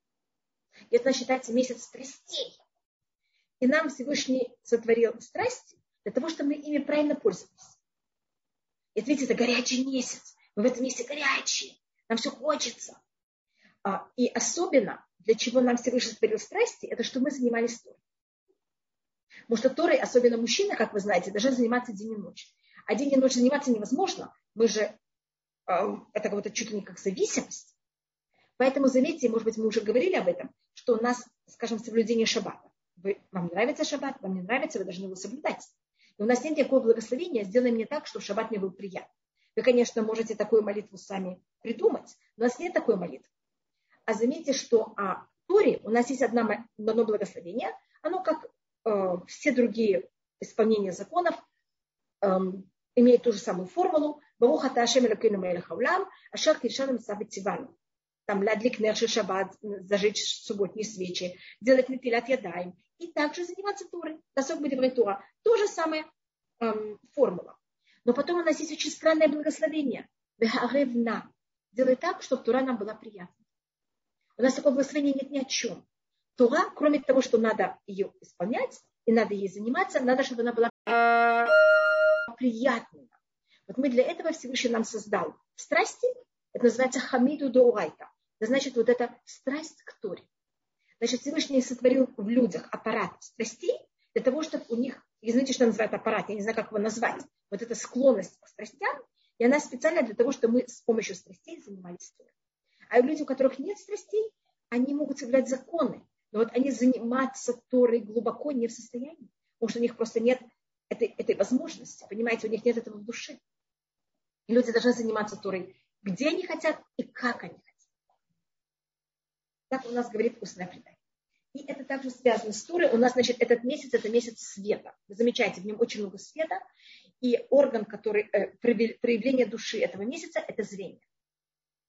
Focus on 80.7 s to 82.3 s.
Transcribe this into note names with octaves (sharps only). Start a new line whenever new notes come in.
A#3
D#5 F6